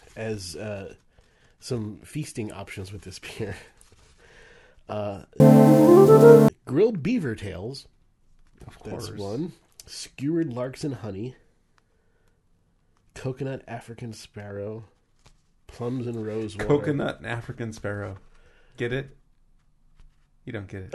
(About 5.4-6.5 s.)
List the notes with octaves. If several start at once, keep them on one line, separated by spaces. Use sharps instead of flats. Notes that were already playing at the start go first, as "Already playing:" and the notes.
Already playing: D3 A3 C4
D#4
D#4
F4
G4
D3 A3 C4 A4
A#4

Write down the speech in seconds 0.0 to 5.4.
as uh, some feasting options with this beer. Uh,